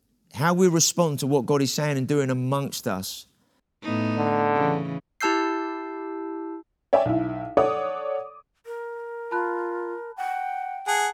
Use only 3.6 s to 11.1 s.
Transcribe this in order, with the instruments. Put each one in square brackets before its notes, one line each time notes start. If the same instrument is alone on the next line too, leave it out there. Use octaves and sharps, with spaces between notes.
[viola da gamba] A2 B3 D#4
[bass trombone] D3
[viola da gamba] C#3 E3
[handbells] E4 G4 A5 E6 G6 C7
[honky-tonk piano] C#5 D5 E5 G5 G#5
B1 E4
A4 C#5 D5 F#5 D6 D#6
[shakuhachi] A#4
[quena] F4 [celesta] A5 B5 F#6
[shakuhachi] F#5 [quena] G5
[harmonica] G#4 F#5 [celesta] A5